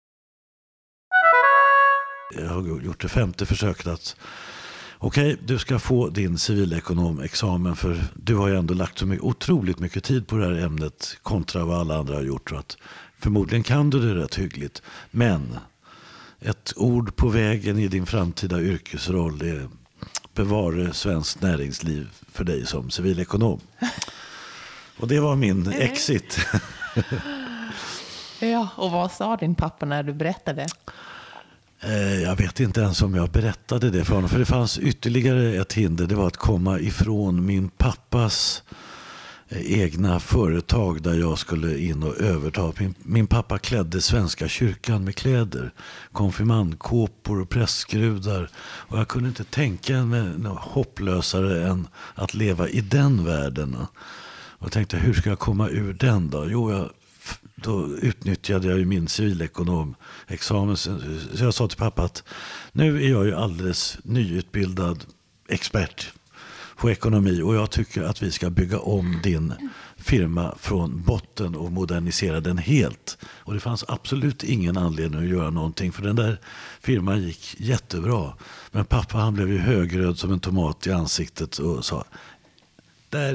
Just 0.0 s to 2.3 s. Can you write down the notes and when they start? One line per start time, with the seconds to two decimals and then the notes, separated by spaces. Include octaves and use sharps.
1.13 F#5
1.23 E5
1.33 B4
1.43 C#5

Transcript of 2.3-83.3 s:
jag har gjort det femte försöket att Okej, okay, du ska få din civilekonomexamen för du har ju ändå lagt så mycket, otroligt mycket tid på det här ämnet kontra vad alla andra har gjort. Så att förmodligen kan du det rätt hyggligt. Men ett ord på vägen i din framtida yrkesroll är bevare svenskt näringsliv för dig som civilekonom. Och det var min exit. ja, och vad sa din pappa när du berättade? Eh, jag vet inte ens om jag berättade det för honom. För det fanns ytterligare ett hinder. Det var att komma ifrån min pappas eh, egna företag där jag skulle in och överta. Min, min pappa klädde Svenska kyrkan med kläder. Konfirmandkåpor och prästskrudar. Och jag kunde inte tänka mig något hopplösare än att leva i den världen. Och jag tänkte, hur ska jag komma ur den då? Jo, jag då utnyttjade jag ju min civilekonomexamen. Så jag sa till pappa att nu är jag ju alldeles nyutbildad expert på ekonomi och jag tycker att vi ska bygga om din firma från botten och modernisera den helt. Och det fanns absolut ingen anledning att göra någonting för den där firman gick jättebra. Men pappa han blev ju högröd som en tomat i ansiktet och sa där